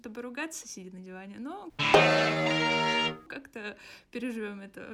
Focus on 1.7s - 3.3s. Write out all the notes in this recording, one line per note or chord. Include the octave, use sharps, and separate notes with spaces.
A2 D3
D#2 F#3 A3 C5 D#5
A#4 A#5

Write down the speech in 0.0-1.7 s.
тобой ругаться, сидя на диване, но